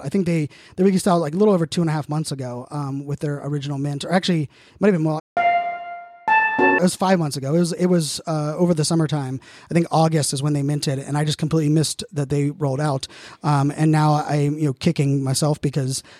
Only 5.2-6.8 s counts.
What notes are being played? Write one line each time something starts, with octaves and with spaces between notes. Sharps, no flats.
F5
A5
C#4 F#4 A#4 C#5 A5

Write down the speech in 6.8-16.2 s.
It was five months ago. It was it was uh, over the summertime. I think August is when they minted, and I just completely missed that they rolled out. Um, and now I'm you know kicking myself because because